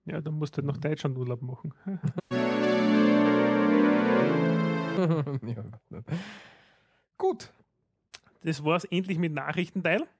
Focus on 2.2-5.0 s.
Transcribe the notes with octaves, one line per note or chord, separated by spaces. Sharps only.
B2 F#3 A3 D4 C#5
D5
C5
A#4
B4
C#3 E3 A3 C5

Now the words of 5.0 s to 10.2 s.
ja. Gut. Das war's endlich mit Nachrichtenteil,